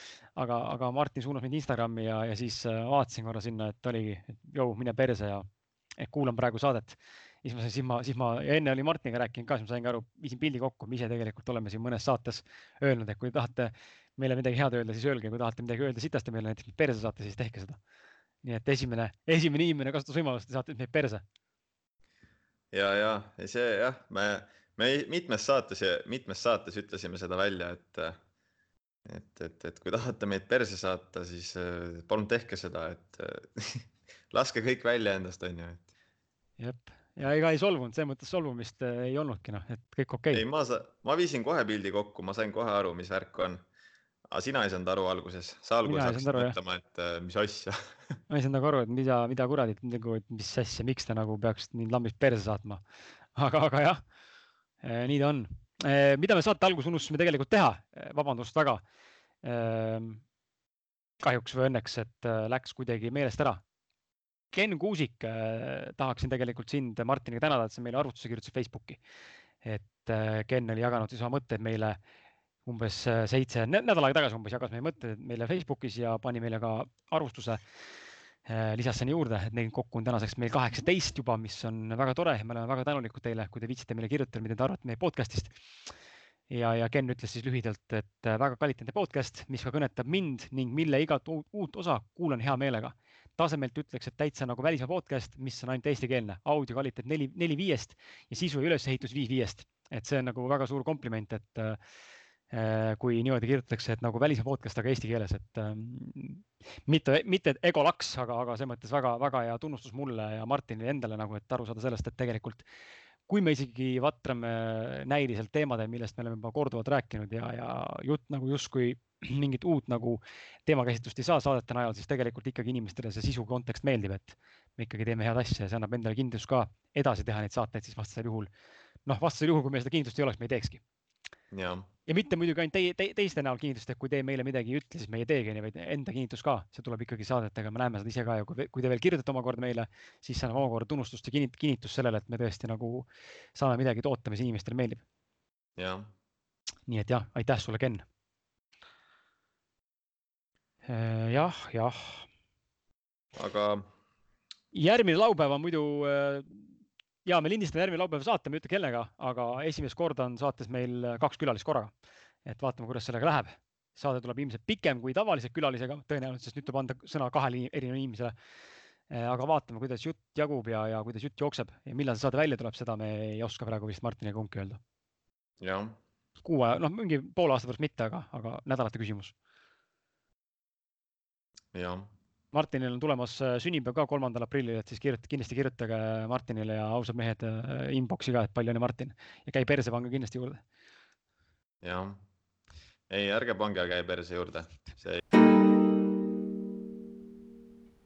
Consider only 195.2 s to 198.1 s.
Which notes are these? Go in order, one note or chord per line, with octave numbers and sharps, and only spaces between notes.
G3 A#3 D#4 F#4 A4 D#5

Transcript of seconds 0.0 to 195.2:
aga, aga Martin suunas mind Instagrami ja, ja siis äh, vaatasin korra sinna, et oligi, et jõu, mine perse ja et kuulan praegu saadet siis ma sain, siis ma, siis ma ja enne oli Martiniga rääkinud ka, siis ma sain ka aru, viisin pildi kokku, me ise tegelikult oleme siin mõnes saates öelnud, et kui tahate meile midagi head öelda, siis öelge, kui tahate midagi öelda sitasti meile näiteks perse saate, siis tehke seda. nii et esimene, esimene inimene kasutas võimalust ja saatis meid perse. ja, ja see jah, me, me mitmes saates ja mitmes saates ütlesime seda välja, et et, et, et kui tahate meid perse saata, siis äh, palun tehke seda, et laske kõik välja endast, onju. Jep ja ega ei solvunud, selles mõttes solvumist äh, ei olnudki, noh, et kõik okei okay.. ei, ma, ma viisin kohe pildi kokku, ma sain kohe aru, mis värk on. aga sina ei saanud aru alguses, sa alguses hakkasid mõtlema, et äh, mis asja ma ei saanud nagu aru, et mida, mida kuradit, nagu, et mis asja, miks ta nagu peaks mind lambist perse saatma. aga, aga jah, äh, nii ta on. mida me saate alguses unustasime tegelikult teha, vabandust väga. kahjuks või õnneks, et läks kuidagi meelest ära Ken Kuusik äh,, tahaksin tegelikult sind, Martiniga tänada, et sa meile arvutuse kirjutasid Facebooki. et äh, Ken oli jaganud siis oma mõtteid meile umbes äh, seitse nädal aega tagasi umbes jagas meie mõtted meile Facebookis ja pani meile ka arvustuse lisas sinna juurde, et neid kokku on tänaseks meil kaheksateist juba, mis on väga tore ja me oleme väga tänulikud teile, kui te viitsite meile kirjutada, mida te arvate meie podcast'ist ja, ja Ken ütles siis lühidalt, et äh, väga kvaliteetne podcast, mis ka kõnetab mind ning mille igat uut, osa kuulan hea meelega. tasemelt ütleks, et täitsa nagu välismaa podcast, mis on ainult eestikeelne, audio kvaliteet neli, neli viiest ja sisu ja ülesehitus viis viiest. et see on nagu väga suur kompliment, et äh, äh kui niimoodi kirjutatakse, et nagu välismaa podcast, aga eesti keeles, et äh, mitte, mitte ego laks, aga, aga selles mõttes väga-väga hea tunnustus mulle ja Martinile endale nagu, et aru saada sellest, et tegelikult kui me isegi vatrame näiliselt teemadel, millest me oleme juba korduvalt rääkinud ja, ja jutt nagu justkui mingit uut nagu teemakäsitlust ei saa saadete najal, siis tegelikult ikkagi inimestele see sisu kontekst meeldib, et me ikkagi teeme head asja ja see annab endale kindlust ka edasi teha neid saateid, siis vastasel juhul, noh, vastasel juhul, kui meil seda kindlust ei oleks, me ei teekski ja mitte muidugi ainult teie te,, teiste näol kinnitust, et kui te meile midagi ei ütle, siis me ei teegi, vaid enda kinnitus ka, see tuleb ikkagi saadetega, me näeme seda ise ka ja kui, kui te veel kirjutate omakorda meile, siis see annab omakorda tunnustust ja kinnit, kinnitust sellele, et me tõesti nagu saame midagi toota, mis inimestele meeldib. jah. nii et jah, aitäh sulle, Ken. Äh, jah, jah. aga. järgmine laupäev on muidu äh, ja me lindistame järgmine laupäev saate, ma ei ütle kellega, aga esimest korda on saates meil kaks külalist korraga. et vaatame, kuidas sellega läheb. saade tuleb ilmselt pikem kui tavalise külalisega, tõenäoliselt, sest nüüd tuleb anda sõna kahele erinevale inimesele. Eh, aga vaatame, kuidas jutt jagub ja, ja kuidas jutt jookseb ja millal see saade välja tuleb, seda me ei oska praegu vist Martiniga kumbki öelda. jah. kuu aja, noh, mingi poole aasta pärast mitte, aga, aga nädalate küsimus. jah Martinil on tulemas äh, sünnipäev ka kolmandal aprillil, et siis kirjutage, kindlasti kirjutage Martinile ja ausad mehed äh, inbox'i ka, et palju õnne, Martin ja käi perse, pange kindlasti juurde. jah, ei, ärge pange käi perse juurde, see